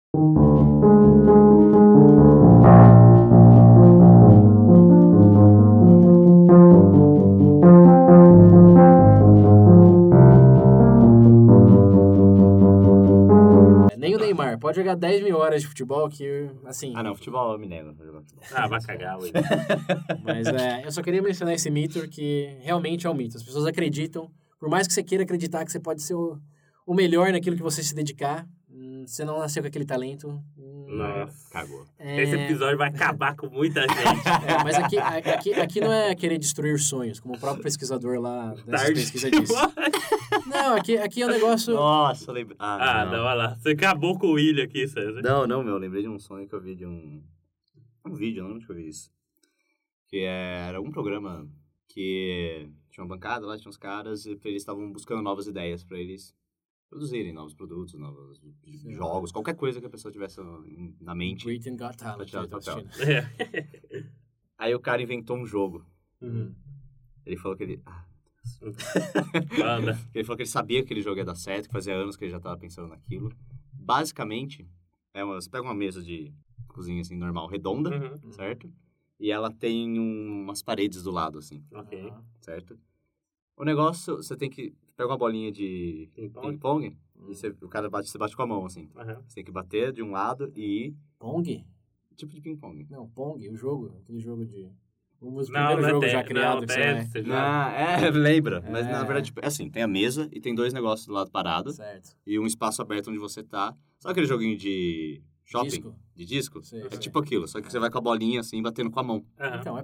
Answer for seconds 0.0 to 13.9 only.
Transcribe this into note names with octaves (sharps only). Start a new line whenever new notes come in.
D#3
D2
D2
G#3
D2
G#3
D#4
G#3
D3
D2
A#1
A#1
A#1
A#2
A#1
A#1
F3
A#1
G#2
A#3
F3
D4
G#2
G#2
A#3
F3
F3
F3
F3
G2
D3
G2
D3
F3
C4
F3
G#1
F3
C4
G#1
G#2
G#2
F3
F3
C2
C2
C2
A#3
A#2
A#2
G2
G2
G2
G2
G2
G2
G2
G2
G#3
G2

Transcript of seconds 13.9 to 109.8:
É, nem o Neymar. Pode jogar 10 mil horas de futebol que, assim... Ah, não, futebol eu me nego. Ah, vai cagar, Will. Mas é, eu só queria mencionar esse mito que realmente é um mito. As pessoas acreditam, por mais que você queira acreditar que você pode ser o, o melhor naquilo que você se dedicar, hum, você não nasceu com aquele talento, Nossa. Cagou. É, Esse episódio vai acabar com muita gente. é, mas aqui, aqui, aqui não é querer destruir sonhos, como o próprio pesquisador lá Tarde pesquisa disse. Não, aqui, aqui é um negócio... Nossa, lembrei. Ah, não, olha lá. Você acabou com o William aqui, César. Não, não, meu. eu Lembrei de um sonho que eu vi de um. Um vídeo, não lembro onde que eu vi isso. Que era um programa que tinha uma bancada lá, tinha uns caras, e eles estavam buscando novas ideias pra eles produzirem novos produtos, novos jogos, qualquer coisa que a pessoa tivesse na mente. Britain Got Talent. Aí o cara inventou um jogo. Uhum. Ele falou que ele. ah, Manda. Ele falou que ele sabia que aquele jogo ia dar certo, que fazia anos que ele já tava pensando naquilo. Basicamente, é uma, você pega uma mesa de cozinha assim, normal, redonda, Uhum. certo? E ela tem um- umas paredes do lado, assim, Ok. Ah, certo? O negócio, você tem que pegar uma bolinha de Ping-pong? ping-pong e você, o cara bate, você bate com a mão, assim. Aham. Você tem que bater de um lado e Pong? tipo de ping-pong. Não, Pong, o jogo, aquele jogo de... Um dos Não, primeiros não é jogos te- já criado não, você já. Ah, é, lembra. Mas É. na verdade, tipo, é assim, tem a mesa e tem dois negócios do lado parado Certo. e um espaço aberto onde você tá. Sabe aquele joguinho de shopping? Disco. De disco? Sei, é sei. tipo aquilo, só que você vai com a bolinha assim, batendo com a mão. Aham. Então, é